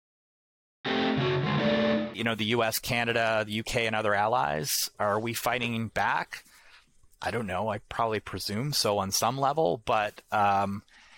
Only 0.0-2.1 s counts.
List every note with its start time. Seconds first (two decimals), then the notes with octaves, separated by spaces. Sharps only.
0.86 A3 C4 G4
1.17 C#3 F#4
1.43 D3 G#3
1.58 A3 D#4 F4 A4 D5